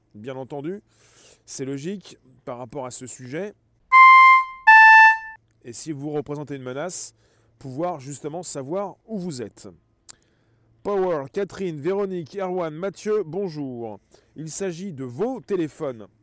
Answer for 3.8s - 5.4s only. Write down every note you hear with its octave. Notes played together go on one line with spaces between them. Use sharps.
C6
A5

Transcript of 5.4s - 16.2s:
Et si vous représentez une menace, pouvoir justement savoir où vous êtes. Power, Catherine, Véronique, Erwan, Mathieu, bonjour. Il s'agit de vos téléphones